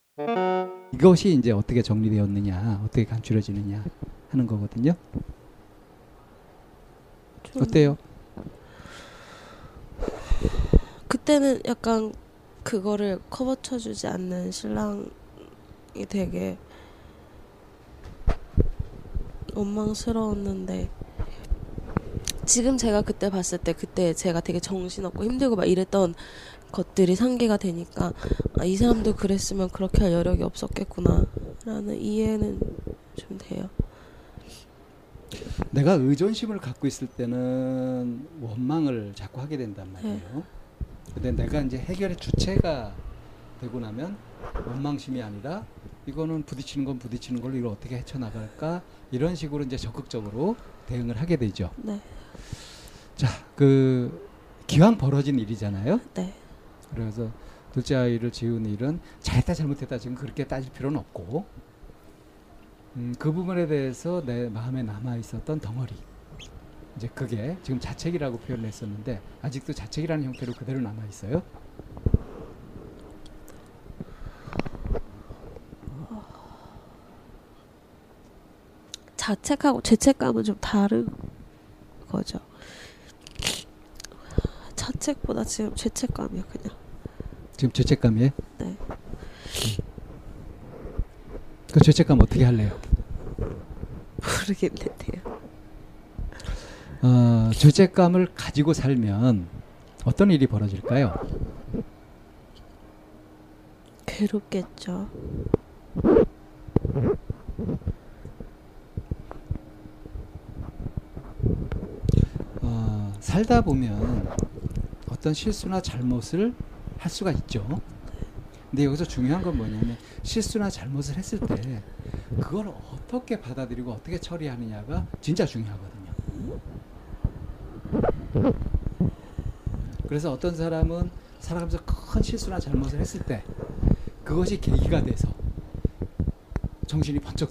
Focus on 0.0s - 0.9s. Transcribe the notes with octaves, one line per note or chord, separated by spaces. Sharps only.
D3
A#3
F#3